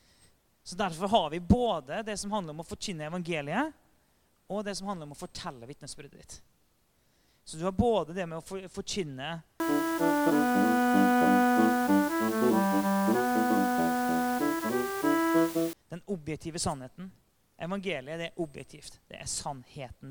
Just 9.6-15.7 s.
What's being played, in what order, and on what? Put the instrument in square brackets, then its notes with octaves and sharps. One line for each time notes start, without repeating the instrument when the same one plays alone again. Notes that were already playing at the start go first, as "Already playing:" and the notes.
Already playing: [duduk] E4
[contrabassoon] D3
[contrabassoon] E3 [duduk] D4
[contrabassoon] E3
[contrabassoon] D3 [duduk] B3
[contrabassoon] G2
A2
G2
E2
G2
A2
[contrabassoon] G2 [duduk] D4
[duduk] E4
[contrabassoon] A2
[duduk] A3
[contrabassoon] B2
[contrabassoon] A2 [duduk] G3
[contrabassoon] G2
[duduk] G3
[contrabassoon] A2
[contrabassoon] B2 [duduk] B3
[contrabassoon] A2
A2
G2
E2
E2
[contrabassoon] D3 [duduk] E4
[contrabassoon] A2 [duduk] E4
[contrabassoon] B2 [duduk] G4
[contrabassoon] D3 [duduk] E4
[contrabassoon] E3
E3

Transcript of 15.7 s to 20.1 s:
den objektive sannheten. Evangeliet det er objektivt. Det er sannheten